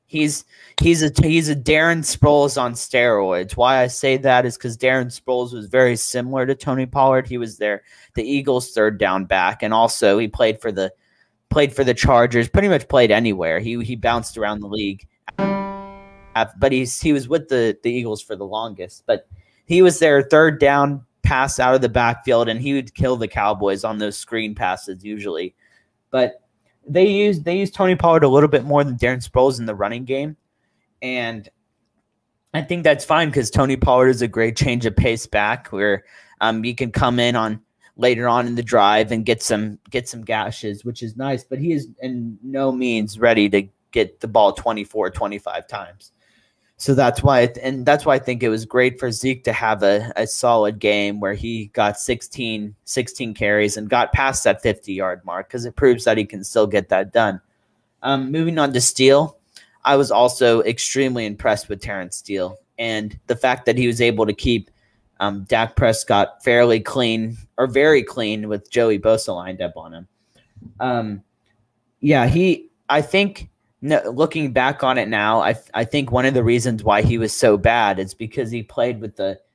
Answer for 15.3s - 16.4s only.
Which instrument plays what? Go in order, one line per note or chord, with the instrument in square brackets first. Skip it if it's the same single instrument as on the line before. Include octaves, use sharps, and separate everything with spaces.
[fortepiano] G3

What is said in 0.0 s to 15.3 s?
He's he's a he's a Darren Sproles on steroids. Why I say that is because Darren Sproles was very similar to Tony Pollard. He was there, the Eagles' third down back, and also he played for the played for the Chargers. Pretty much played anywhere. He he bounced around the league,